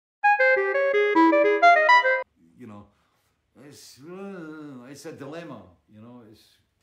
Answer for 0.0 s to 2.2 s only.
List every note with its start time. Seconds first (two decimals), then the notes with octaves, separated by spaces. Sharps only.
0.24 G#5
0.40 C5
0.57 G4
0.74 C#5
0.94 G#4
1.15 E4
1.32 D5
1.44 G#4
1.62 F5
1.76 D#5
1.89 B5
2.04 C5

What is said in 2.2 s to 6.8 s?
you know, it's uh, it's a dilemma, you know. It's